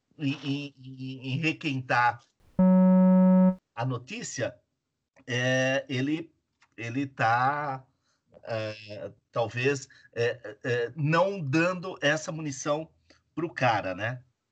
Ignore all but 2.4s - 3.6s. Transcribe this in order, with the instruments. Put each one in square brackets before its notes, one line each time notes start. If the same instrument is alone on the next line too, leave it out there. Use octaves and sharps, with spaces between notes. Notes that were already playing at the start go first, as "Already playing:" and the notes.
[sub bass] F#3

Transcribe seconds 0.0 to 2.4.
em, em, em, requentar